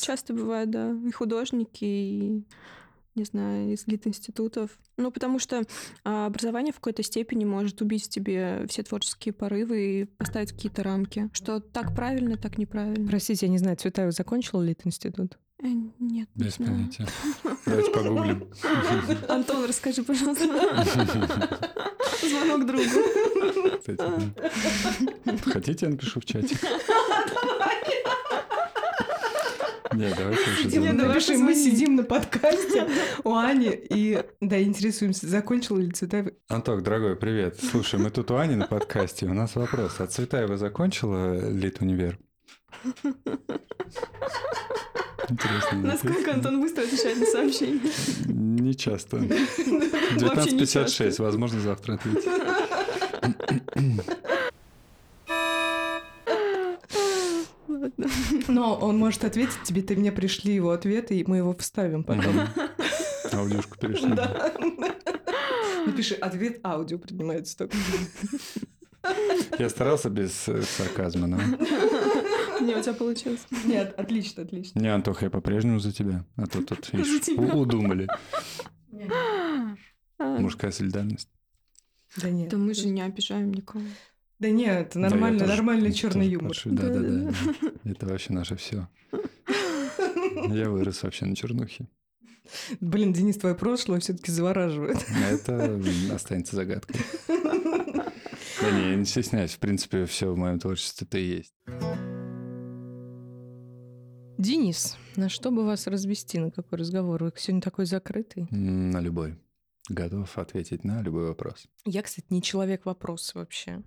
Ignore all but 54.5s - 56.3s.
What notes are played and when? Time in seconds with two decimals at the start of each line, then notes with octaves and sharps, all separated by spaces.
55.29 E4 D5 D#6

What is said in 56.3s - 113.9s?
Но он может ответить тебе, ты мне пришли его ответы, и мы его вставим потом. Аудиошку перешли. Да. Напиши, ответ аудио принимается только. Я старался без сарказма, но... Не, у тебя получилось. Нет, отлично, отлично. Не, Антоха, я по-прежнему за тебя. А то тут, видишь, удумали. Мужская солидарность. Да нет. Да мы же не обижаем никого. Да нет, нормальный, да, нормальный тоже, черный юмор. Подшу, да, да, да, да. Это вообще наше все. Я вырос вообще на чернухе. Блин, Денис, твое прошлое все-таки завораживает. Это останется загадкой. Да не, я не стесняюсь. В принципе, все в моем творчестве-то и есть. Денис, на что бы вас развести, на какой разговор? Вы сегодня такой закрытый? На любой. Готов ответить на любой вопрос. Я, кстати, не человек вопроса вообще.